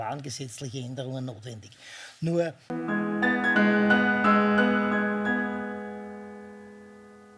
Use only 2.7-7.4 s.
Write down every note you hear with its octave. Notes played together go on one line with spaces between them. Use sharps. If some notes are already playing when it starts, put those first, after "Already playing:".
Already playing: E3 B3
G#3 G#6
B3 A6
G#6
G#3 F#6
B3 F#6
G#3 E6
B3 F#6
G#3 G#6
B3 G#6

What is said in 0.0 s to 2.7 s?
waren gesetzliche Änderungen notwendig. Nur